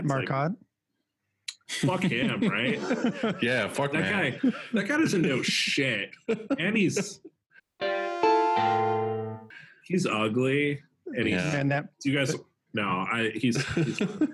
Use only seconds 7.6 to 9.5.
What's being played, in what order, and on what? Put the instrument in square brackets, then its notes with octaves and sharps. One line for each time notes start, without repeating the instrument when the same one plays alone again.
[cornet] F4 [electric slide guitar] G4 D5
[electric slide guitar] E4 [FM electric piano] A4 [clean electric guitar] A5
[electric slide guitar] A2 A#4 G5